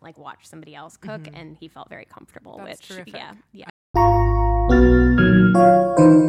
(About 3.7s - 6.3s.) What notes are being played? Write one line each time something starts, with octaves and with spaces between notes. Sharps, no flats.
G#1 F4 A#5 C#6
B1 B3 F#4 F6 A6
A#2 D#3 F#3 F6 G#6
F4 C#5 F5
D#3 E3 D#4 B4 C5